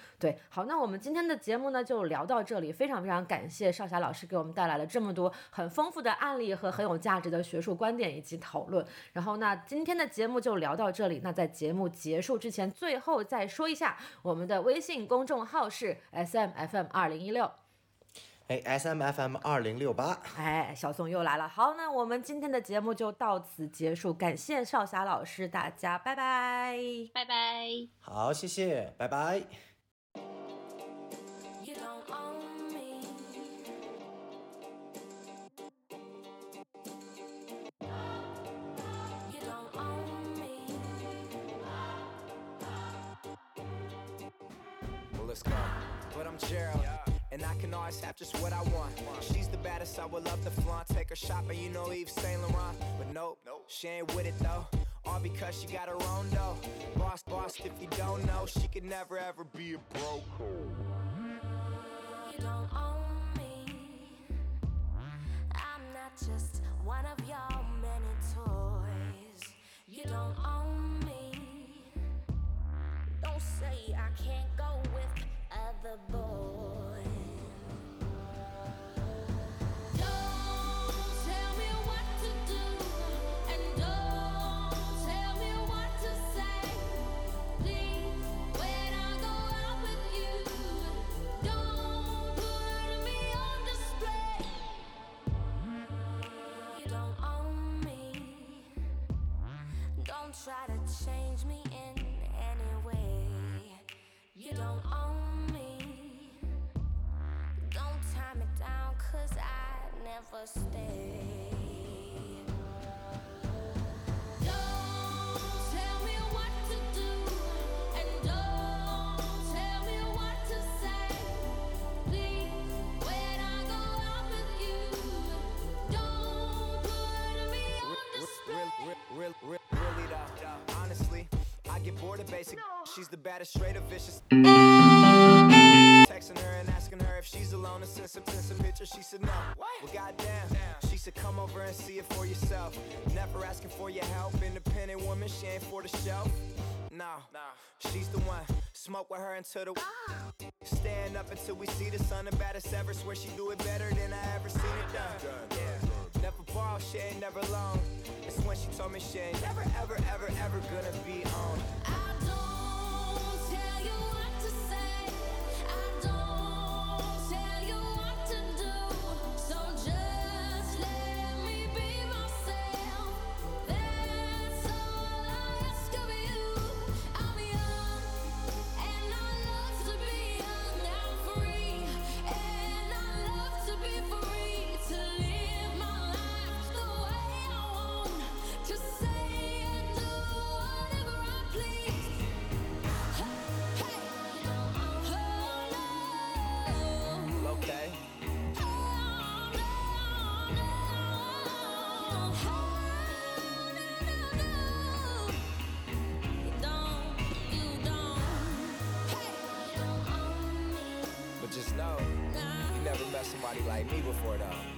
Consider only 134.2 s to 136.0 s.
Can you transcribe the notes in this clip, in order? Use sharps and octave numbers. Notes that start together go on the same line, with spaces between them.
C3
G4
C3
E2
G3
E2
C3 A4
C3